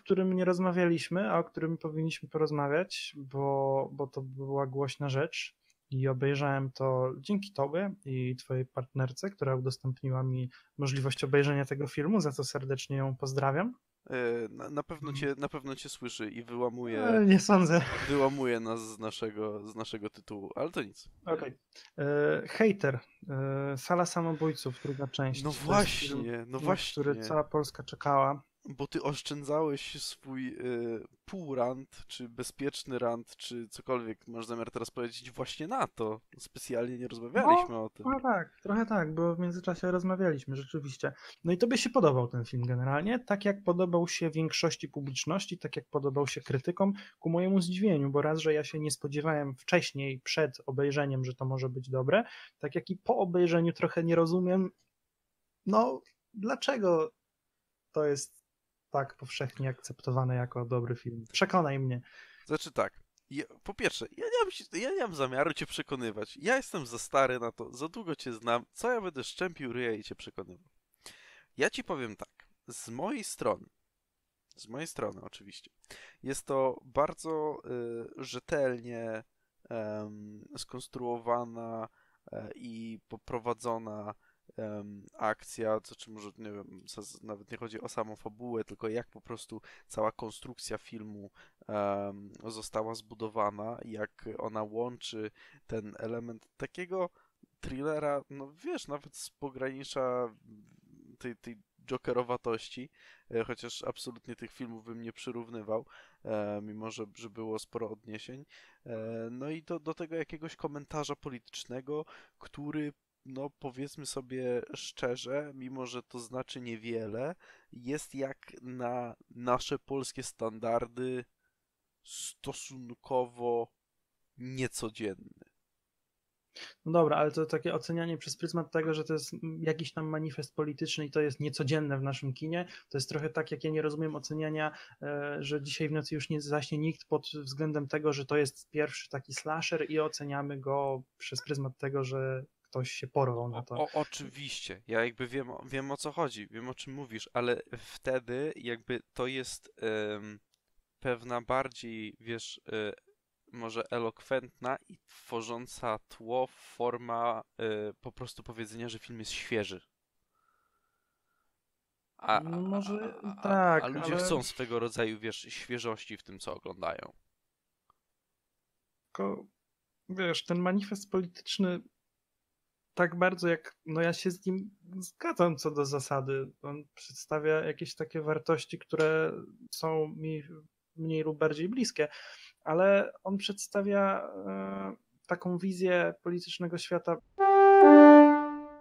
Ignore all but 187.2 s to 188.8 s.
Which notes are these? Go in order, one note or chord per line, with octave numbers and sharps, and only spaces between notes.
G4
D4